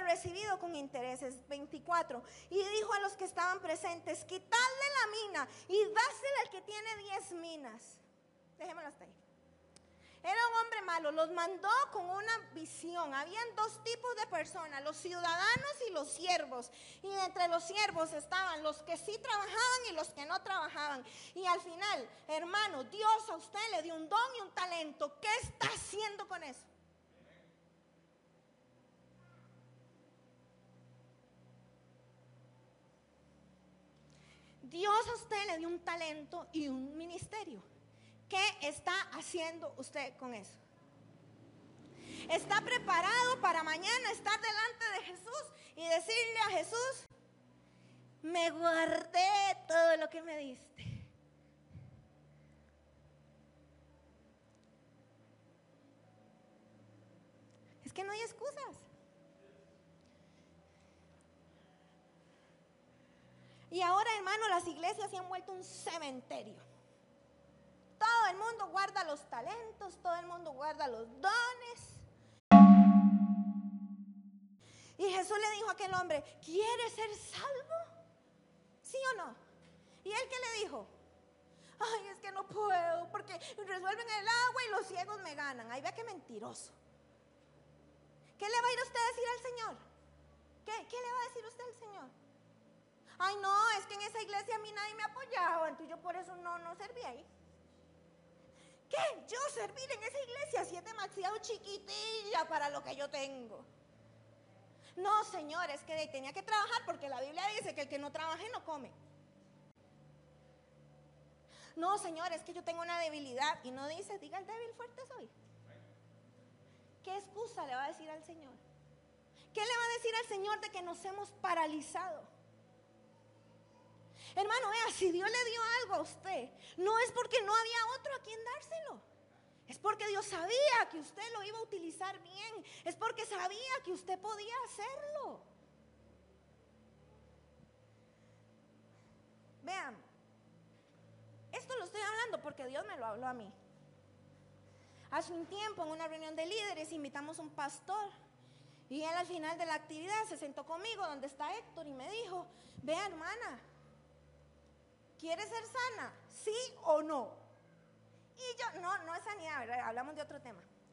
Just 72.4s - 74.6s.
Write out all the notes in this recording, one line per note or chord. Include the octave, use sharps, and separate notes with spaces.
G3 G#3 C#4 F5 G#5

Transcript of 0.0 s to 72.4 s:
recibido con intereses? 24. Y dijo a los que estaban presentes, quitadle la mina y dásela al que tiene tiene 10 minas. Dejémoslo hasta ahí. Era un hombre malo, los mandó con una visión. Habían dos tipos de personas, los ciudadanos y los siervos. Y entre los siervos estaban los que sí trabajaban y los que no trabajaban. Y al final, hermano, Dios a usted le dio un don y un talento. ¿Qué está haciendo con eso? Dios a usted le dio un talento y un ministerio. ¿Qué está haciendo usted con eso? ¿Está preparado para mañana estar delante de Jesús y decirle a Jesús, me guardé todo lo que me diste? Es que no hay excusas. Y ahora, hermano, las iglesias se han vuelto un cementerio. Todo el mundo guarda los talentos, todo el mundo guarda los dones.